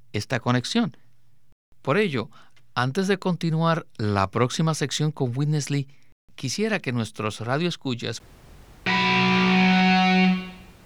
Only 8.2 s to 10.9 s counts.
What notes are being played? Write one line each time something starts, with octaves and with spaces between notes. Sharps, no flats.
F#3 B5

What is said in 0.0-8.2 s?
esta conexión. Por ello, antes de continuar la próxima sección con Witness quisiera que nuestros radioescuchas,